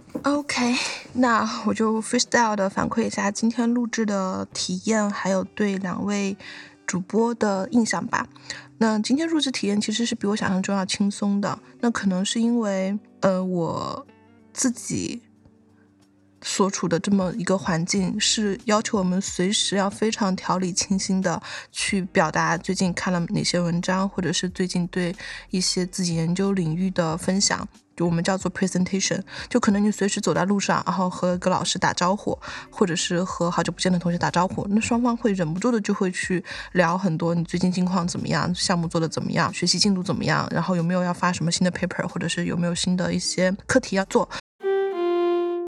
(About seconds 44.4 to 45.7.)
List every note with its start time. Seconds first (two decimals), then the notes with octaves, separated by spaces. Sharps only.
44.62 G4
44.94 F4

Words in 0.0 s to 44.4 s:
？OK，那我就 freestyle 的反馈一下今天录制的体验，还有对两位 主播的印象吧。那今天入职体验其实是比我想象中要轻松的，那可能是因为呃我自己所处的这么一个环境，是要求我们随时要非常条理清晰的去表达最近看了哪些文章，或者是最近对一些自己研究领域的分享。我们叫做 presentation，就可能你随时走在路上，然后和一个老师打招呼，或者是和好久不见的同学打招呼，那双方会忍不住的就会去 聊很多你最近近况怎么样，项目做的怎么样，学习进度怎么样，然后有没有要发什么新的 paper，或者是有没有新的一些课题要做。